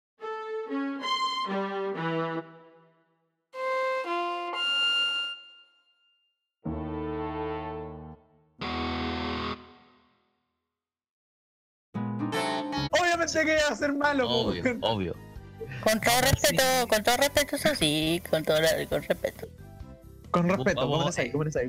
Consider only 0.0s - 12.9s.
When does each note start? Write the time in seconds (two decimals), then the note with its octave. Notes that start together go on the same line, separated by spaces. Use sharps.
0.21 A4
0.69 C#4
1.00 C6
1.47 G3
1.95 E3
3.56 C5
4.07 F4
4.56 F6
6.65 D#2 A2 D#3 A4
8.62 E2 G#3 F#4
11.94 A#2 G#3 B3
12.19 C4 D4 D#4
12.32 C3 F#3 A4 C5 A5 G#6
12.72 C#2 C#4 A#6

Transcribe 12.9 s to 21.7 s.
Obviamente que iba a ser malo, Obvio, weón. obvio. Con todo respeto, con todo respeto, eso sí, con todo con respeto. Con respeto, Vamos, ¿cómo es ahí? eh. ¿Cómo es ahí?